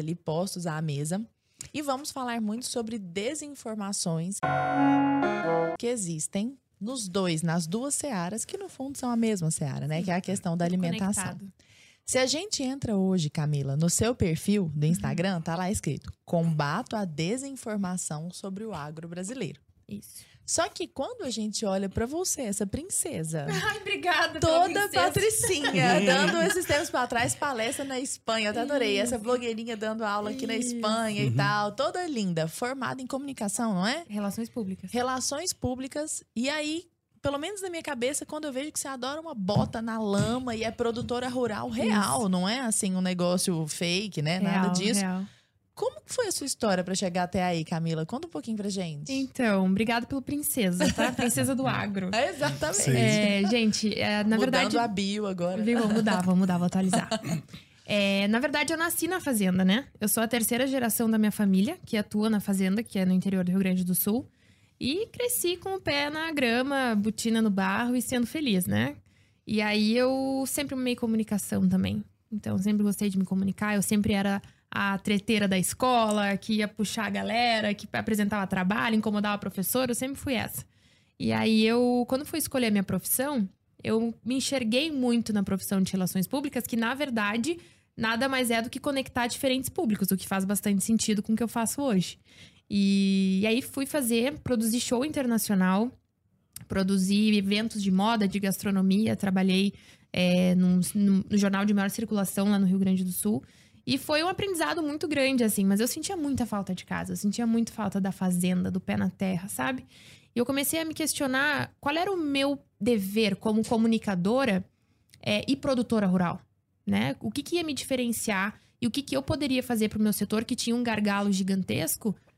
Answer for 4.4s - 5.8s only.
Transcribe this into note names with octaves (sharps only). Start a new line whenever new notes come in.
F#1 F#5
C#4
G#3 F4
E3 E4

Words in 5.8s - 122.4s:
que existem nos dois, nas duas searas, que no fundo são a mesma seara, né? Que é a questão da alimentação. Conectado. Se a gente entra hoje, Camila, no seu perfil do Instagram, tá lá escrito: combato a desinformação sobre o agro brasileiro. Isso. Só que quando a gente olha pra você, essa princesa, Ai, obrigada. toda princesa. patricinha, dando esses tempos pra trás palestra na Espanha, eu até adorei. Essa blogueirinha dando aula aqui na Isso. Espanha e tal, toda linda, formada em comunicação, não é? Relações públicas. Relações públicas. E aí, pelo menos na minha cabeça, quando eu vejo que você adora uma bota na lama e é produtora rural real, não é assim um negócio fake, né? Nada Real, disso. real. Como que foi a sua história pra chegar até aí, Camila? Conta um pouquinho pra gente. Então, obrigado pelo princesa, tá? Princesa do agro. É, exatamente. É, gente, é, na Mudando verdade. a bio agora. Viu? Vou mudar, vou mudar, vou atualizar. É, na verdade, eu nasci na fazenda, né? Eu sou a terceira geração da minha família que atua na fazenda, que é no interior do Rio Grande do Sul. E cresci com o pé na grama, botina no barro e sendo feliz, né? E aí eu sempre amei comunicação também. Então, sempre gostei de me comunicar. Eu sempre era a treteira da escola, que ia puxar a galera, que apresentava trabalho, incomodava a professora. Eu sempre fui essa. E aí eu, quando fui escolher a minha profissão, eu me enxerguei muito na profissão de relações públicas, que na verdade nada mais é do que conectar diferentes públicos, o que faz bastante sentido com o que eu faço hoje. E, e aí fui fazer, produzir show internacional, produzi eventos de moda, de gastronomia, trabalhei é, no jornal de maior circulação lá no Rio Grande do Sul. E foi um aprendizado muito grande, assim, mas eu sentia muita falta de casa, eu sentia muito falta da fazenda, do pé na terra, sabe? E eu comecei a me questionar qual era o meu dever como comunicadora é, e produtora rural, né? O que, que ia me diferenciar e o que, que eu poderia fazer para o meu setor que tinha um gargalo gigantesco,